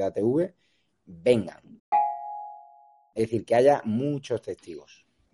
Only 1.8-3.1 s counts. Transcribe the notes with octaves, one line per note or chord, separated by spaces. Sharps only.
F5 F#5 G#5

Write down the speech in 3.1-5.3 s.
Es decir, que haya muchos testigos.